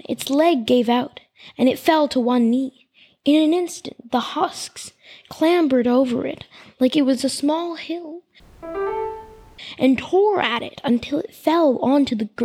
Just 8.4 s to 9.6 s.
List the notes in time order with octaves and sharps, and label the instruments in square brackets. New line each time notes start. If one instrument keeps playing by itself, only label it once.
[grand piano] E4
G4
A4